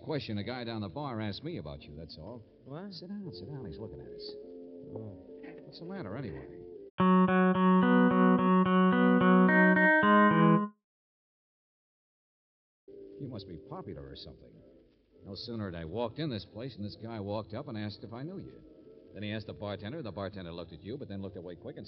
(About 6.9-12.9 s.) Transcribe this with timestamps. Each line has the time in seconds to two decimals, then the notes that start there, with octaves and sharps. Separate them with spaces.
7.00 F#3
7.28 F#3
7.55 F#3
7.83 B3
8.11 F#3
8.39 F#3
8.66 F#3
8.92 B3
9.21 F#3
9.49 D#4
9.76 D#4
10.03 G#3
10.31 E3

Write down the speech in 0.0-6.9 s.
question a guy down the bar asked me about you, that's all. What? Sit down, sit down. He's looking at us. Oh. What's the matter, anyway?